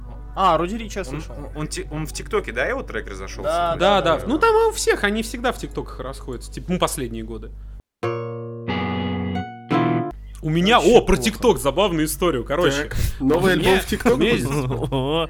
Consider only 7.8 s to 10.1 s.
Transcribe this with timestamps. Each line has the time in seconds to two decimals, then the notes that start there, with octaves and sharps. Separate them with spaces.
8.03 A#2 C#5
8.68 F#2 B3 G#4
9.35 F#5
9.71 B2 D3 E3 E4 F4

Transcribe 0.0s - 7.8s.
А, Руди я Он, слышал. он- он он в ТикТоке, да, его трек разошелся? Да, Да, да. Ну там у всех, они всегда в ТикТоках расходятся. Типа, ну, последние годы.